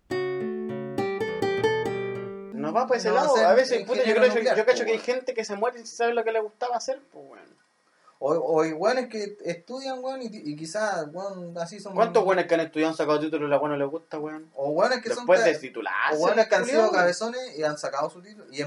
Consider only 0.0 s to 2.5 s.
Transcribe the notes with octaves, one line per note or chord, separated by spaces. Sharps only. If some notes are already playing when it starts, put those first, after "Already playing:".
C#3 F#4
A3
C#3
G3 G4
A4
E2
G4
B2
A4
G3 G4
G3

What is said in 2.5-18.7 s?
No va por ese no lado. ser A veces, puta, yo, creo, que- nuclear, yo pues, cacho que hay weón. gente que se muere sin saber lo que le gustaba hacer, pues, weón. O, o weones que estudian, weón, y, y quizás, weón, así son. ¿Cuántos weones que han estudiado han sacado títulos y la no les gusta, weón? O weones que son. Después de titularse. O weones que han sido cabezones y han sacado su título. Y es